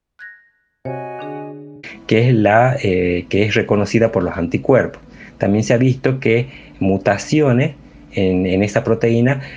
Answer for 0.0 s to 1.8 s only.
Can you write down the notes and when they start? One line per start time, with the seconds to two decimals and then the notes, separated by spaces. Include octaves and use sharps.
0.19 F#6 G#6 A#6
0.85 C3 F#4 C#5 D#5 G#5
1.19 D3 D4 G#4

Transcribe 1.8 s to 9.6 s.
que es la eh, que es reconocida por los anticuerpos. También se ha visto que mutaciones en, esa proteína